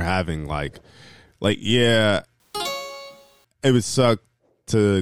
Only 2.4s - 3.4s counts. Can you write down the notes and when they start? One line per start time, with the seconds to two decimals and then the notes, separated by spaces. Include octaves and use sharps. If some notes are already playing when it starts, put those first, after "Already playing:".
2.55 G#4
2.60 F4
2.65 C#5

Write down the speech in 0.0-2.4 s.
having like, like yeah,